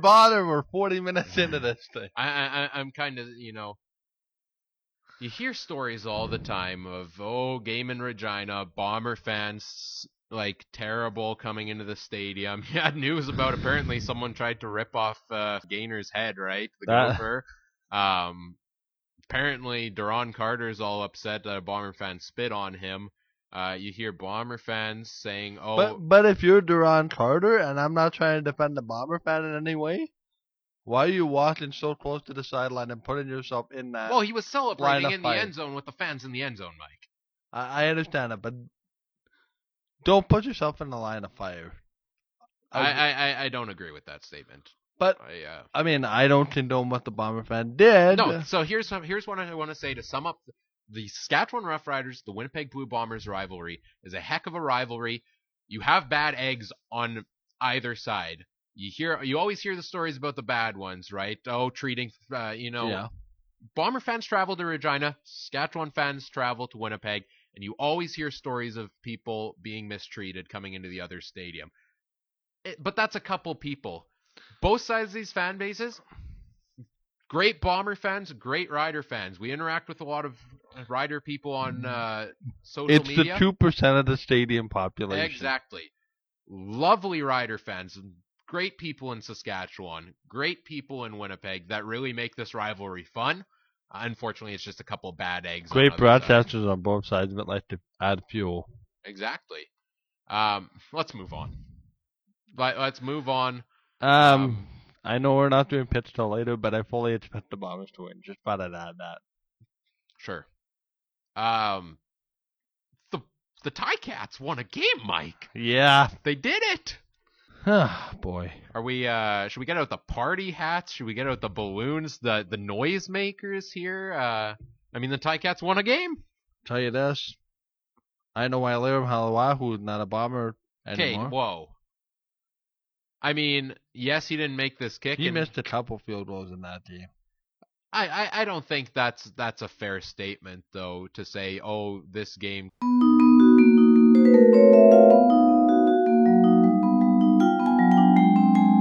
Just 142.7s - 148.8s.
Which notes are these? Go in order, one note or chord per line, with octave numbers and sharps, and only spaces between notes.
B3
D#4
B3
F#4
A#3
D#4
A#3
F#4 C5
B4
A3 A#4
C4 C#5
A3 E5
F4 F5
B3 F5
D#4
B3
F#4
F#4
A#3
F#3
D#4
G3
B3
G3
D#4
F4 G5
B3
G#5
F#3
G5
D4
G#3 G5
C4
G#3 G#5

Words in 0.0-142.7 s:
bother? We're 40 minutes into this thing. I, I I'm kind of you know. You hear stories all the time of oh game in Regina, Bomber fans like terrible coming into the stadium. Yeah, news about apparently someone tried to rip off uh, Gainer's head, right? The That- gopher. Um, apparently Duron Carter's all upset that a Bomber fan spit on him. Uh, you hear Bomber fans saying, "Oh, But but if you're Duron Carter, and I'm not trying to defend the Bomber fan in any way, why are you walking so close to the sideline and putting yourself in that? well, he was celebrating in the fire. end zone with the fans in the end zone, Mike." I, I understand it, but don't put yourself in the line of fire. I, I, I, I don't agree with that statement. but I, uh, I mean, I don't condone what the Bomber fan did. No, so here's some, here's what I want to say to sum up the Saskatchewan Roughriders, the Winnipeg Blue Bombers rivalry is a heck of a rivalry. You have bad eggs on either side. You hear, you always hear the stories about the bad ones, right? Oh, treating, uh, you know, Yeah. Bomber fans travel to Regina, Saskatchewan fans travel to Winnipeg, and you always hear stories of people being mistreated coming into the other stadium. It, but that's a couple people. Both sides of these fan bases, great Bomber fans, great Rider fans. We interact with a lot of Rider people on uh, social It's media. the two percent of the stadium population. Exactly. Lovely Rider fans, great people in Saskatchewan, great people in Winnipeg that really make this rivalry fun. Unfortunately, it's just a couple bad eggs. Great sides. broadcasters on both sides, but like to add fuel. Exactly. Um, let's move on. Let, let's move on. Um, Um, I know we're not doing pitch till later, but I fully expect the Bombers to win. Just thought I'd add that. Sure. Um, the the Tie Cats won a game, Mike. Yeah. They did it. Ah, boy. Are we? Uh, should we get out the party hats? Should we get out the balloons? The the noisemakers here? Uh, I mean, the Ticats won a game. Tell you this. I know why Lirim Hajrullahu is not a bomber anymore. Okay, whoa. I mean, yes, he didn't make this kick. he and missed a couple field goals in that game. I, I, I don't think that's that's a fair statement, though, to say, oh, this game